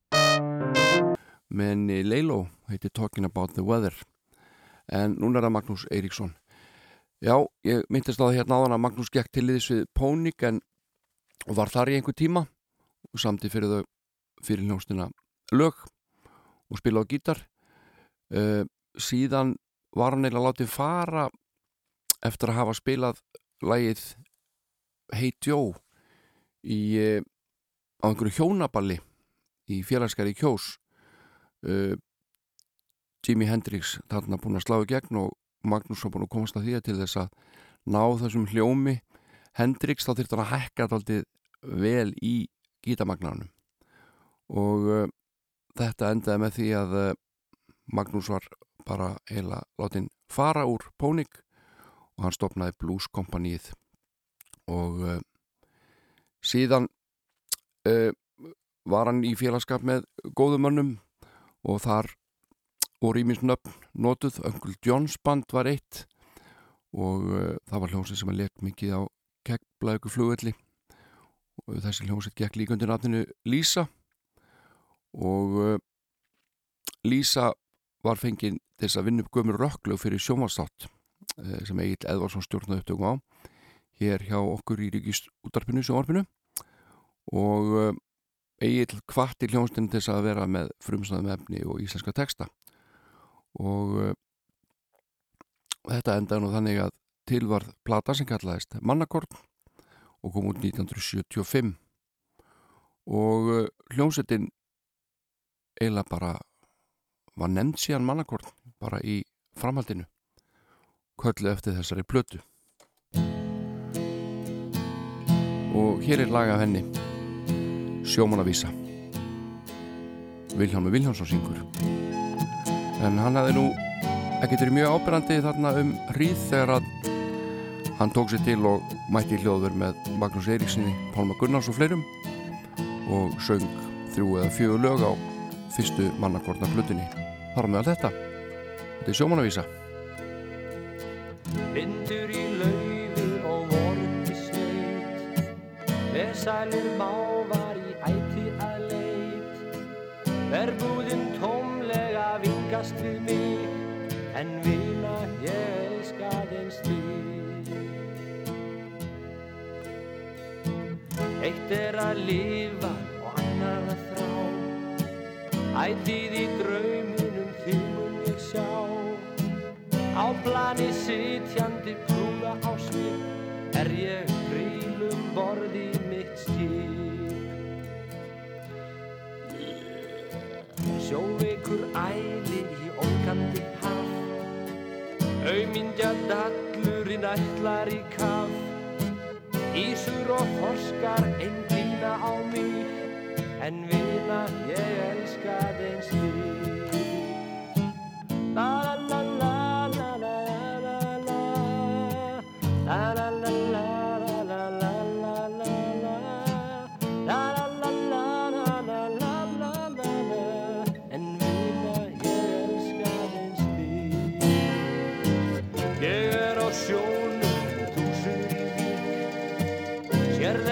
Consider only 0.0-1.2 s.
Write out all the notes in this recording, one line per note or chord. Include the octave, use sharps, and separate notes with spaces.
D3 D4 D#5
C3 C4
D#3 D#4 C5
F3 F4